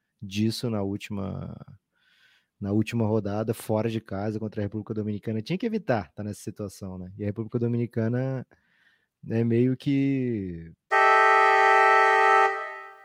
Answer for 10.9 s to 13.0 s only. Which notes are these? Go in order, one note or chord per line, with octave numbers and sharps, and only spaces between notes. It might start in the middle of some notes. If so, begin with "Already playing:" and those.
G4 A4 D#5 E5